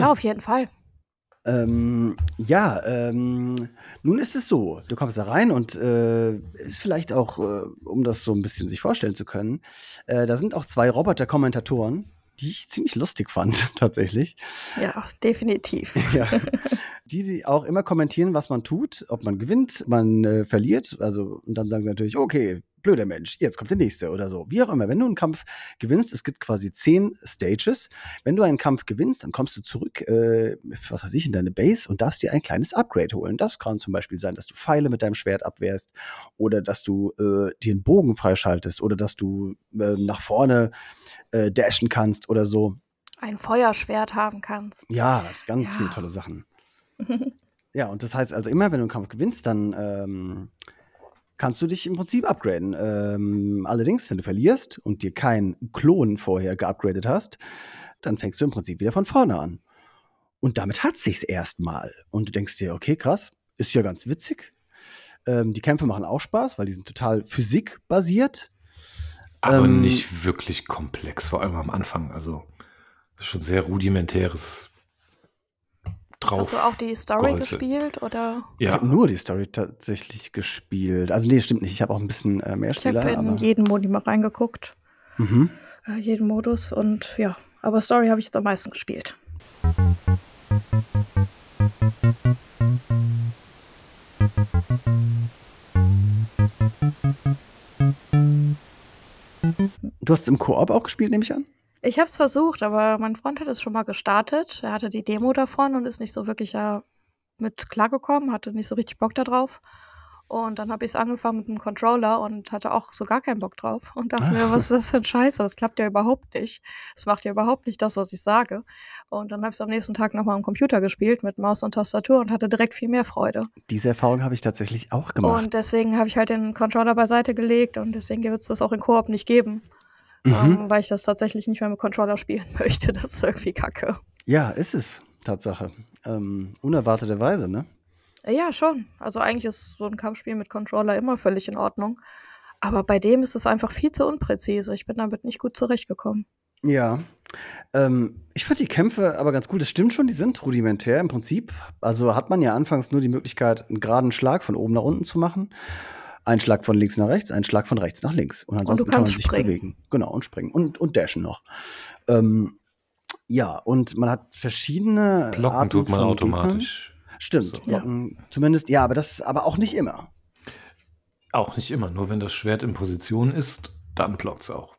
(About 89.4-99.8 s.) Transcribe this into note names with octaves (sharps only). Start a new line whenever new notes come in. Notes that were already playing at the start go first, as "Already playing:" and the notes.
E2
F#2
F2
F#2
G#2
A2
G#2
G2
G#2
A2
A#2
B2
A#2
B2
A#2
G#2
G#2
F2
B2
A#2
F#2
G2
G#2
A2
G#2
A2
D3
C#3
C#3
C#3
D3
E3
G3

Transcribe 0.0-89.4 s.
Ja, auf jeden Fall. Ähm, ja, ähm, nun ist es so, du kommst da rein und äh, ist vielleicht auch, äh, um das so ein bisschen sich vorstellen zu können, äh, da sind auch zwei Roboter-Kommentatoren, die ich ziemlich lustig fand, tatsächlich. Ja, definitiv. ja. Die, die auch immer kommentieren, was man tut, ob man gewinnt, man äh, verliert. Also, und dann sagen sie natürlich, okay, blöder Mensch, jetzt kommt der nächste oder so. Wie auch immer, wenn du einen Kampf gewinnst, es gibt quasi zehn Stages. Wenn du einen Kampf gewinnst, dann kommst du zurück, äh, was weiß ich, in deine Base und darfst dir ein kleines Upgrade holen. Das kann zum Beispiel sein, dass du Pfeile mit deinem Schwert abwehrst oder dass du äh, dir einen Bogen freischaltest oder dass du äh, nach vorne äh, dashen kannst oder so. Ein Feuerschwert haben kannst. Ja, ganz ja. viele tolle Sachen. Ja, und das heißt also immer, wenn du einen Kampf gewinnst, dann ähm, kannst du dich im Prinzip upgraden. Ähm, allerdings, wenn du verlierst und dir keinen Klon vorher geupgradet hast, dann fängst du im Prinzip wieder von vorne an. Und damit hat sich's erstmal. Und du denkst dir, okay, krass, ist ja ganz witzig. Ähm, die Kämpfe machen auch Spaß, weil die sind total physikbasiert. Aber ähm, nicht wirklich komplex, vor allem am Anfang. Also schon sehr rudimentäres drauf. Hast du auch die Story geholfen. gespielt oder? Ja. Ich habe nur die Story tatsächlich gespielt. Also nee, stimmt nicht. Ich habe auch ein bisschen äh, mehr Spieler. Ich habe in jeden Modi mal reingeguckt. Mhm. Äh, jeden Modus und ja, aber Story habe ich jetzt am meisten gespielt.